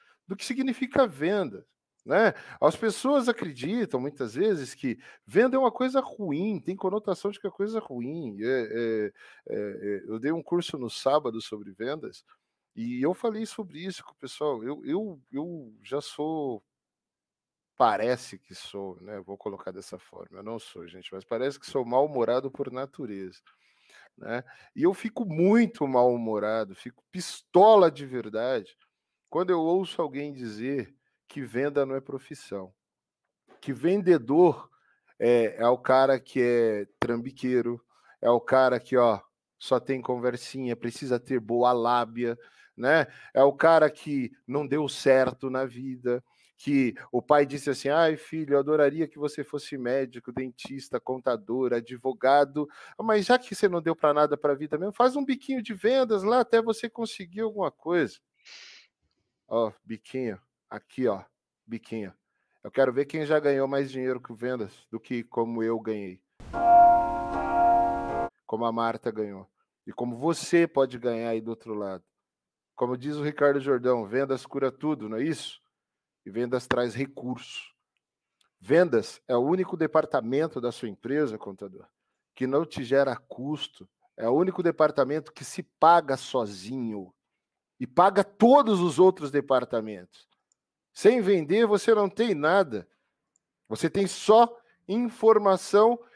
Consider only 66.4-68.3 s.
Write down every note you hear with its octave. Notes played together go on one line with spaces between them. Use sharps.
D#3 A#3 C#4 F4
D#3 A#3 C#4 F4
C#3 F3 A#3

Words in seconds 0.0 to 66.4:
do que significa venda. Né? As pessoas acreditam muitas vezes que venda é uma coisa ruim, tem conotação de que é coisa ruim. É, é, é, é, eu dei um curso no sábado sobre vendas e eu falei sobre isso com o pessoal. Eu, eu, eu já sou parece que sou, né? Vou colocar dessa forma. Eu não sou, gente, mas parece que sou mal-humorado por natureza. Né? E eu fico muito mal-humorado, fico pistola de verdade quando eu ouço alguém dizer que venda não é profissão, que vendedor é, é o cara que é trambiqueiro, é o cara que ó, só tem conversinha, precisa ter boa lábia, né? É o cara que não deu certo na vida, que o pai disse assim: ai, filho, eu adoraria que você fosse médico, dentista, contador, advogado, mas já que você não deu para nada para a vida mesmo, faz um biquinho de vendas lá até você conseguir alguma coisa. Ó, biquinho, aqui, ó, biquinho. Eu quero ver quem já ganhou mais dinheiro com vendas do que como eu ganhei,